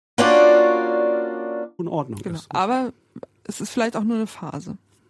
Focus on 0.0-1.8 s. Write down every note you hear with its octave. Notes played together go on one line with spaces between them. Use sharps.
A#3 C#4 D4 F4 F#4 D5